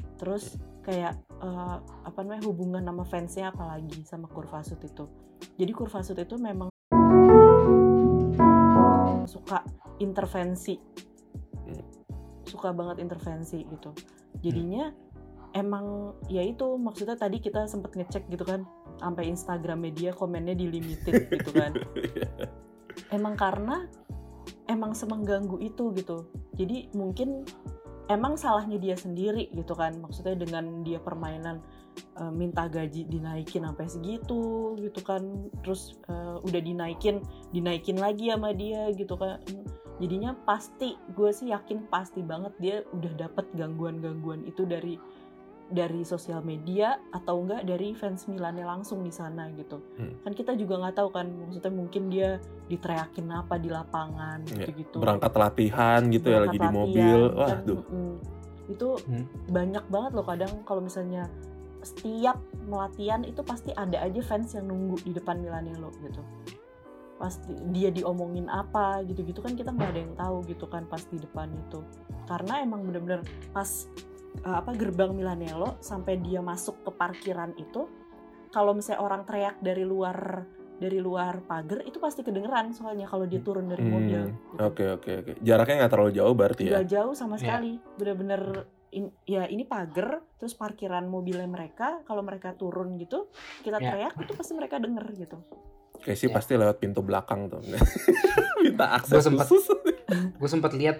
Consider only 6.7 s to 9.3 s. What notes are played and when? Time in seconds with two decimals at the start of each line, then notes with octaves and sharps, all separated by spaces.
6.92 F#1 E4
7.10 F#4
7.28 E2 B2 A4
7.47 B4
7.65 F#1 F#4
8.02 E2 B2
8.39 F#1 E4
8.76 F#2 F#3 B3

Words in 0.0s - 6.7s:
Terus kayak eh, apa namanya hubungan sama fansnya apalagi sama Kurvasut itu. Jadi Kurvasut itu memang